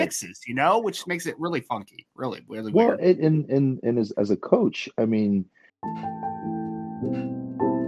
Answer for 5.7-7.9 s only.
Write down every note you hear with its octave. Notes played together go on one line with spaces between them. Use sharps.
E3 A3 E4 A5
G5
G5
E3 A3 E4
B2 G3 C4 E4
B2 G3 C4 E4 A5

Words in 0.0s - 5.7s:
fixes, you know, which makes it really funky, really, really well, weird. And and and as as a coach, I mean,